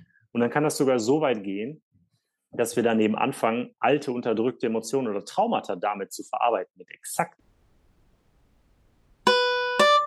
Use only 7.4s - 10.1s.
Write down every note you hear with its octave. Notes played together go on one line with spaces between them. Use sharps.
B4
D5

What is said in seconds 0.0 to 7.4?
Und dann kann das sogar so weit gehen, dass wir dann eben anfangen, alte unterdrückte Emotionen oder Traumata damit zu verarbeiten, mit exakt